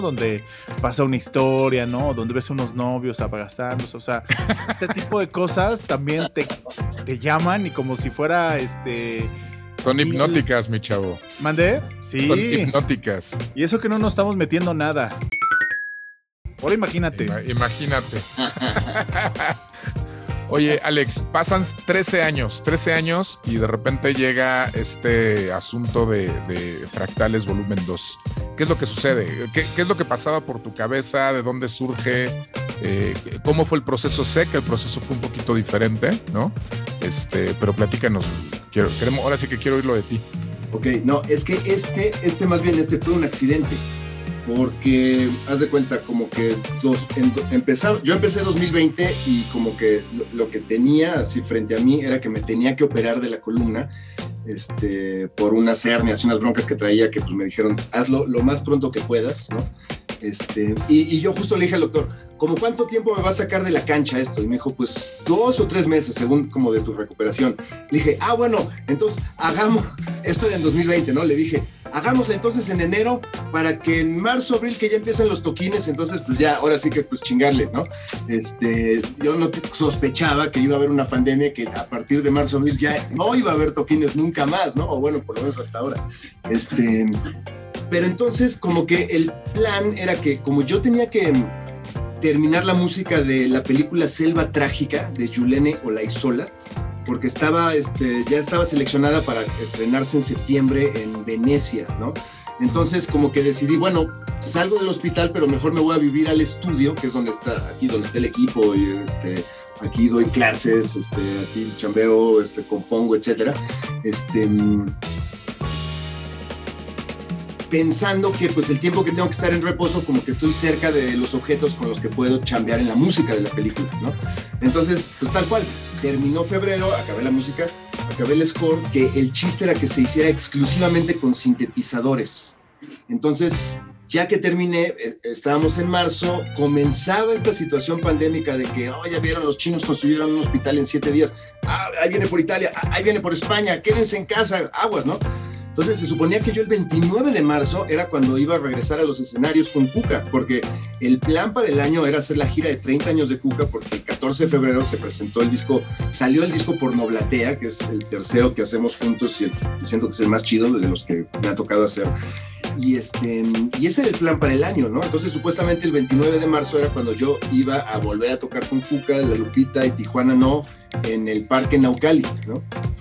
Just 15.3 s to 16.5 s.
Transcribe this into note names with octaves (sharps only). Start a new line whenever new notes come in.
C#7
E6
F#6
A#6
G#6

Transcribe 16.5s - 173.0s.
Ahora imagínate. imagínate. Oye, Alex, pasan 13 años, 13 años y de repente llega este asunto de, Fractales Volumen 2. ¿Qué es lo que sucede? ¿Qué, es lo que pasaba por tu cabeza? ¿De dónde surge? Eh, ¿Cómo fue el proceso? Sé que el proceso fue un poquito diferente, ¿no? Este, pero platícanos. Quiero, queremos, ahora sí que quiero oírlo de ti. Ok, no, es que este, este más bien, este fue un accidente. Porque, haz de cuenta, como que dos, empezaba, yo empecé 2020 y como que lo, que tenía así frente a mí era que me tenía que operar de la columna este, por unas hernias, unas broncas que traía que pues, me dijeron, hazlo lo más pronto que puedas, ¿no? Este, y, yo justo le dije al doctor, ¿Cómo cuánto tiempo me va a sacar de la cancha esto? Y me dijo, pues dos o tres meses, según como de tu recuperación. Le dije, ah, bueno, entonces hagamos, esto era en 2020, ¿no? Le dije, hagámoslo entonces en enero para que en marzo, abril, que ya empiezan los toquines, entonces pues ya, ahora sí que pues chingarle, ¿no? Este, yo no sospechaba que iba a haber una pandemia que a partir de marzo, abril ya no iba a haber toquines nunca más, ¿no? O bueno, por lo menos hasta ahora. Este, pero entonces como que el plan era que como yo tenía que terminar la música de la película Selva Trágica de Yulene Olaizola, porque estaba, este, ya estaba seleccionada para estrenarse en septiembre en Venecia, ¿no? Entonces como que decidí, bueno, salgo del hospital, pero mejor me voy a vivir al estudio, que es donde está, aquí donde está el equipo, y este, aquí doy clases, este, aquí chambeo, este, compongo, etcétera. Este, pensando que pues el tiempo que tengo que estar en reposo como que estoy cerca de los objetos con los que puedo chambear en la música de la película, ¿no? Entonces, pues tal cual, terminó febrero, acabé la música, acabé el score, que el chiste era que se hiciera exclusivamente con sintetizadores. Entonces, ya que terminé, eh, estábamos en marzo, comenzaba esta situación pandémica de que, oh, ya vieron, los chinos construyeron un hospital en siete días, ah, ahí viene por Italia, ah, ahí viene por España, quédense en casa, aguas, ¿no? Entonces se suponía que yo el 29 de marzo era cuando iba a regresar a los escenarios con Cuca, porque el plan para el año era hacer la gira de 30 años de Cuca, porque el 14 de febrero se presentó el disco, salió el disco por Noblatea, que es el tercero que hacemos juntos y el, siento que es el más chido de los que me ha tocado hacer. Y, este, y ese era el plan para el año, ¿no? Entonces supuestamente el 29 de marzo era cuando yo iba a volver a tocar con Cuca, La Lupita y Tijuana No, en el Parque Naucali, ¿no?